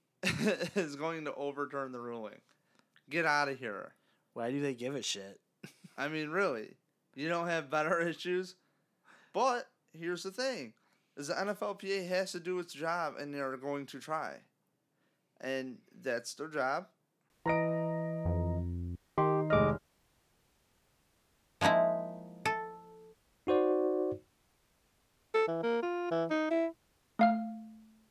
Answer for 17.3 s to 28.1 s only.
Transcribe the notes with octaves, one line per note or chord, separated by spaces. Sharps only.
E3 D#5 A#5 A#6 D7
F2
D#3 D#4 G4 C6
F1 G#3 D#5 D6 F6
F3 G#3 A#3 D#4 E4
A4
D#4 F#4 C5 D5
A4
E3
A#3
F4
E3
D#4
E4
A3 F5 F6